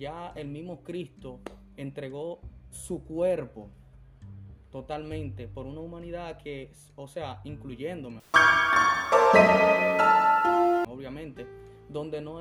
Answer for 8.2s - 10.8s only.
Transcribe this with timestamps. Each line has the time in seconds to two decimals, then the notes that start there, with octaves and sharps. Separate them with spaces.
8.34 C#6 D6 F6 G6 G#6 C#7
8.73 C#6 A6
9.12 A#4 C5 C#5 E5 A5 D6
9.33 F#2 A4 D#5 B6 D#7
9.99 A5 E6 F6
10.45 F4